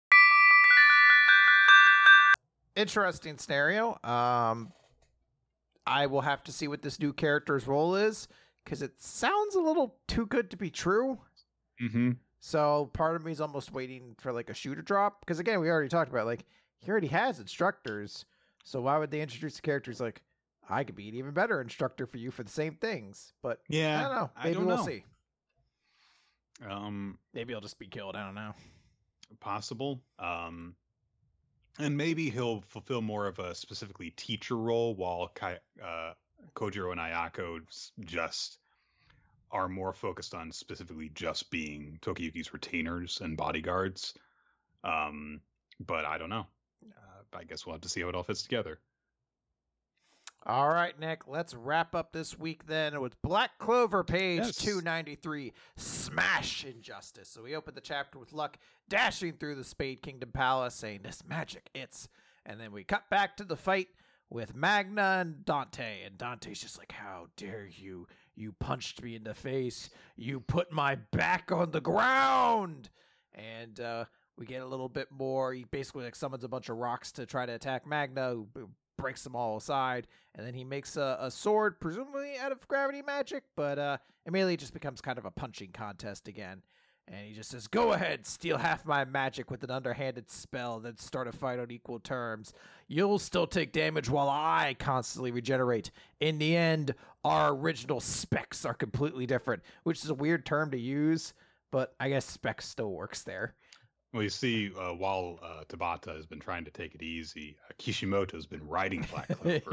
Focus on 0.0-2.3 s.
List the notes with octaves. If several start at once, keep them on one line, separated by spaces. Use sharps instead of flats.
D6 B6 D7
D6
D6
B6
F#6
A6
F#6
F#6
F#6 G6
F#6
D6 G6
G6
G6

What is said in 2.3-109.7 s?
Interesting scenario. Um, I will have to see what this new character's role is because it sounds a little too good to be true. mm-hmm. So part of me is almost waiting for like a shooter drop because again, we already talked about like he already has instructors. So why would they introduce the characters like I could be an even better instructor for you for the same things? But yeah, I don't know. I Maybe don't we'll know. see. Um, Maybe I'll just be killed. I don't know. possible. Um, and maybe he'll fulfill more of a specifically teacher role, while Kai, uh, Kojiro and Ayako just are more focused on specifically just being Tokiyuki's retainers and bodyguards. Um, but I don't know. Uh, I guess we'll have to see how it all fits together. All right, Nick, let's wrap up this week then with Black Clover page Yes. 293 Smash Injustice. So we open the chapter with Luck dashing through the Spade Kingdom Palace saying, This magic, it's. And then we cut back to the fight with Magna and Dante. And Dante's just like, How dare you? You punched me in the face. You put my back on the ground. And uh, we get a little bit more. He basically like summons a bunch of rocks to try to attack Magna, who breaks them all aside. And then he makes a, a sword, presumably out of gravity magic, but uh, immediately just becomes kind of a punching contest again. And he just says, Go ahead, steal half my magic with an underhanded spell, then start a fight on equal terms. You'll still take damage while I constantly regenerate. In the end, our original specs are completely different, which is a weird term to use, but I guess specs still works there. Well, you see, uh, while uh, Tabata has been trying to take it easy, uh, Kishimoto's been riding Black Clover.